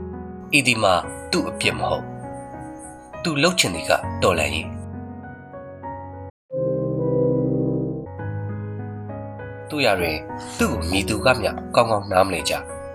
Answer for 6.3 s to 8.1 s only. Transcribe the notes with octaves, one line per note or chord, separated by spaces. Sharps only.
C2 C3 D#3 C5
B4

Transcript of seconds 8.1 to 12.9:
သူရရင်သူ့ကိုမိသူကမြကောင်းကောင်းနားမလဲကြ